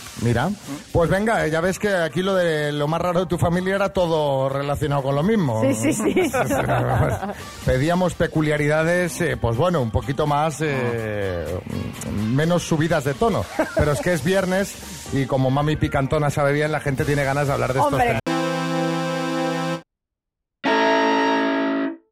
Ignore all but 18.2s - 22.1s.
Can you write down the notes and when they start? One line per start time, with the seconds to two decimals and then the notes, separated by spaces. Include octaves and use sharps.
18.27 E3 C4
20.65 A3 C#4 E4 A#5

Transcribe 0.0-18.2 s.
Mira, pues venga, ya ves que aquí lo de lo más raro de tu familia era todo relacionado con lo mismo. Sí, sí, sí. Pedíamos peculiaridades, eh, pues bueno, un poquito más, eh, menos subidas de tono. Pero es que es viernes y como mami picantona sabe bien, la gente tiene ganas de hablar de estos Hombre,